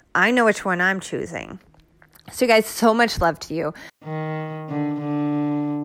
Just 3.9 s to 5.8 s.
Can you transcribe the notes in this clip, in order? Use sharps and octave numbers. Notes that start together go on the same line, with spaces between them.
D#3
D3
D3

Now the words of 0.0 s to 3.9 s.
I know which one I'm choosing. So, you guys, so much love to you.